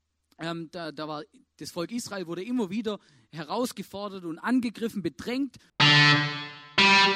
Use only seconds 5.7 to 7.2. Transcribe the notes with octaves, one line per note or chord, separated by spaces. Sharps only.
D3
G3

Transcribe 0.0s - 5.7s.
ähm, da, da war das Volk Israel wurde immer wieder herausgefordert und angegriffen, bedrängt.